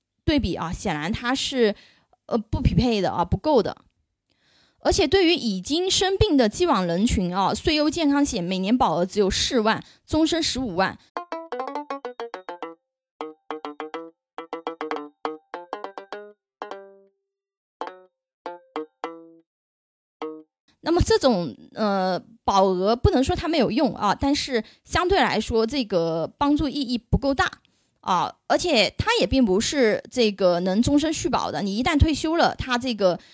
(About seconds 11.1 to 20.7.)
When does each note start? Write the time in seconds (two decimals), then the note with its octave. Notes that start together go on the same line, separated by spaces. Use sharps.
11.17 F4
11.32 E4
11.52 B3
11.59 C4
11.67 C#4
11.75 D4
11.90 C#4
12.05 B3
12.20 A#3
12.34 F#3
12.49 F3
12.62 E3
13.21 D#3
13.51 D#3
13.65 D3
13.80 D#3
13.94 E3
14.38 E3
14.53 E3
14.67 E3
14.81 D#3
14.91 D#3
14.96 D3
15.25 D#3
15.54 F3
15.73 G#3
15.84 G3
15.98 G3
16.12 G#3
16.62 G#3
16.71 G3
17.81 F3
17.87 F#3
18.46 F3
18.76 D#3
19.04 E3
20.22 D#3